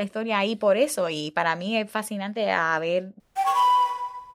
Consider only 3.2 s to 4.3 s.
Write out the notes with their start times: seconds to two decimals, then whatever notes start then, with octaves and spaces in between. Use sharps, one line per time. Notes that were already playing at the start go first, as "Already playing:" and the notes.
3.37 G5
3.46 C#6
3.55 B5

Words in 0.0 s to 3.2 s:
la historia ahí por eso, y para mí es fascinante a ver